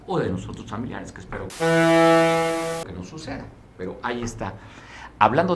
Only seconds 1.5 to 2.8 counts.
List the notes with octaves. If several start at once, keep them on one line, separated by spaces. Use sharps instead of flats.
E3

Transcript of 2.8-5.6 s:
que no suceda. Pero ahí está. Hablando